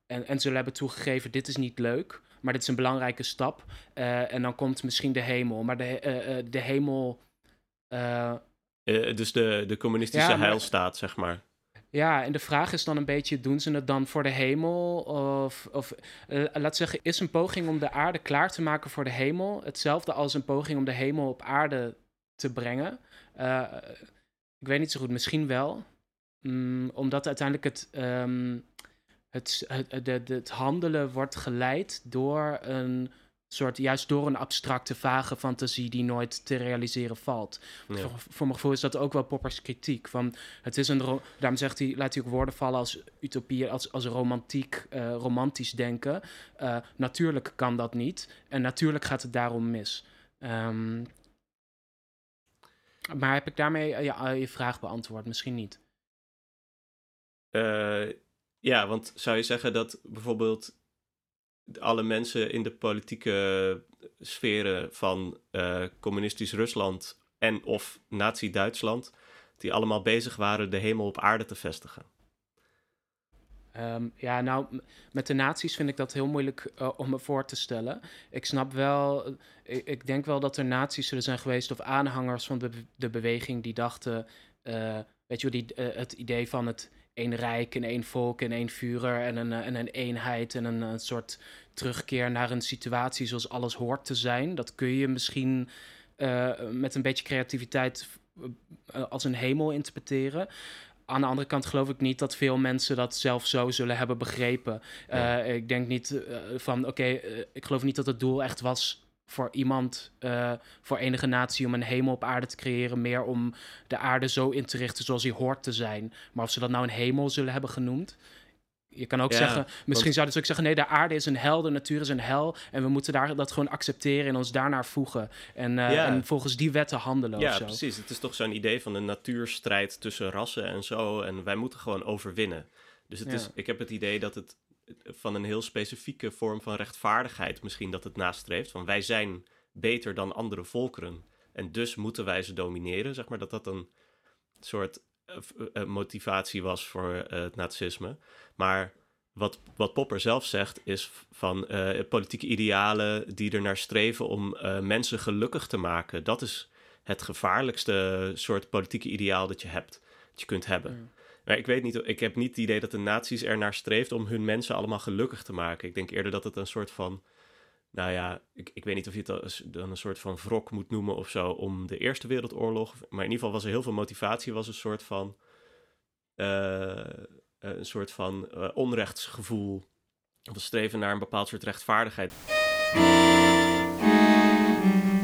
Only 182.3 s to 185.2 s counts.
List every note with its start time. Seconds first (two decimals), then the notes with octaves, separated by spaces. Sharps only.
182.48 D#5
182.94 F2 D4 E4 A#4 A6
184.00 G#3 A3 D#4 F#4 G#4
184.74 F#3 G3